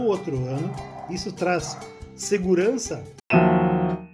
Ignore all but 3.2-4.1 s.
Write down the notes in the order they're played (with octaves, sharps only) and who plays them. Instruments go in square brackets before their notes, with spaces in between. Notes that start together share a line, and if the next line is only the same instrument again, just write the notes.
[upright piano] D#2 F3 F#3 E5 D#7 E7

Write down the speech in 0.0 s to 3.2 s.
outro ano. Isso traz segurança